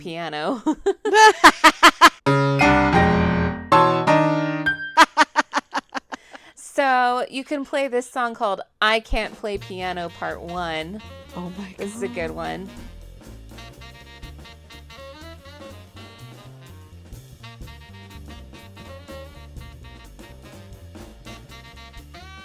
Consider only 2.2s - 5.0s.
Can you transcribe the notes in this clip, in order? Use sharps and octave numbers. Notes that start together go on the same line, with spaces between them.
C#3
C2 D4 F#5 C7 D#7
E1 F2 G#3 G5 A#6
B2 E3 C#5 A5 C6 E6
D#3 D4 D#5 A#5
G6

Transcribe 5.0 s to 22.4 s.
so you can play this song called "I Can't Play Piano" Part One. oh my god. This is a good one.